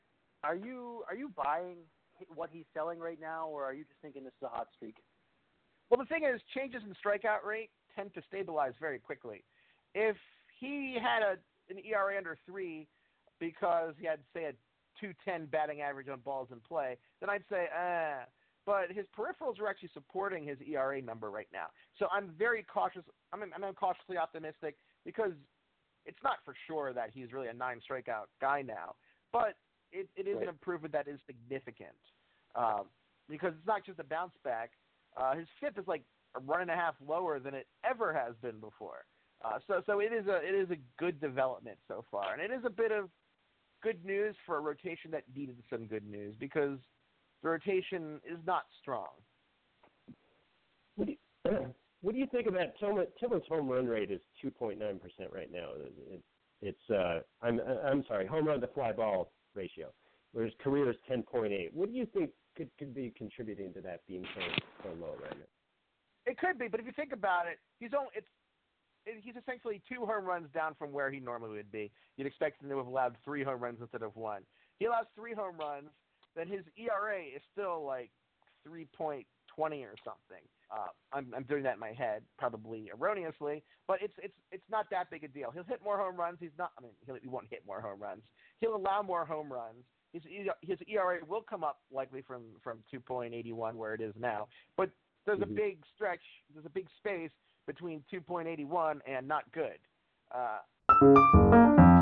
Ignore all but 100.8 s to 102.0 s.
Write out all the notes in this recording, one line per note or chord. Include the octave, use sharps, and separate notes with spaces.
E6
C#3
D6
F#1
A#3
D4
F2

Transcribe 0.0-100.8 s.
Are you are you buying what he's selling right now, or are you just thinking this is a hot streak? Well, the thing is, changes in strikeout rate tend to stabilize very quickly. If he had a an ERA under three because he had say a 210 batting average on balls in play, then I'd say, ah. But his peripherals are actually supporting his ERA number right now. So I'm very cautious. I'm, I'm cautiously optimistic because it's not for sure that he's really a nine strikeout guy now, but it, it is right. an improvement that is significant um, because it's not just a bounce back. Uh, his FIP is like a run and a half lower than it ever has been before. Uh, so so it is a it is a good development so far, and it is a bit of good news for a rotation that needed some good news because the rotation is not strong. What do you, what do you think about Tillman's home run rate is 2.9 percent right now. It, it's uh, I'm I'm sorry, home run to fly ball ratio, whereas career is 10.8. What do you think could could be contributing to that being so so low right now? It could be, but if you think about it, he's only it's it, he's essentially two home runs down from where he normally would be. You'd expect him to have allowed three home runs instead of one. He allows three home runs, then his ERA is still like three point twenty or something. Uh, I'm, I'm doing that in my head, probably erroneously, but it's it's it's not that big a deal. He'll hit more home runs. He's not. I mean, he'll, he won't hit more home runs. He'll allow more home runs. His his ERA will come up likely from from 2.81 where it is now, but there's mm-hmm. a big stretch. There's a big space between 2.81 and not good. Uh,